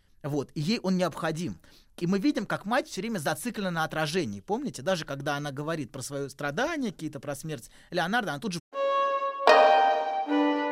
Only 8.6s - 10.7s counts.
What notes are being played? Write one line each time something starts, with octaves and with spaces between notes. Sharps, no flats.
C#5
A#3 D#5 G5
D4 B4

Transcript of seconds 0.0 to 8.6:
Вот, и ей он необходим. И мы видим, как мать все время зациклена на отражении. Помните, даже когда она говорит про свое страдание, какие-то про смерть Леонардо, она тут же